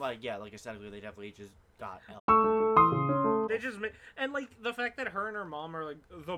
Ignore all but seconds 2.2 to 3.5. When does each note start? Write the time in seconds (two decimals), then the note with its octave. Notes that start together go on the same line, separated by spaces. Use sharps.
2.28 A3 C#6 E6
2.44 A3
2.60 A3
2.76 E3 C6 D#6
2.92 C#3
3.09 C#4
3.24 A3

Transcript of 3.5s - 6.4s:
They just ma- and like the fact that her and her mom are like the